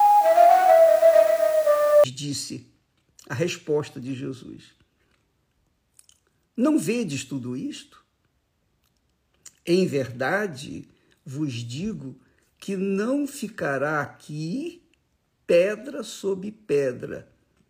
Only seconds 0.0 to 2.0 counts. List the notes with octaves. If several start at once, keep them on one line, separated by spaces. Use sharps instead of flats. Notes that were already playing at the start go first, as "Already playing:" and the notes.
Already playing: G#5
E5
F5
F#5
E5
D#5
E5
D#5
E5
D#5
D5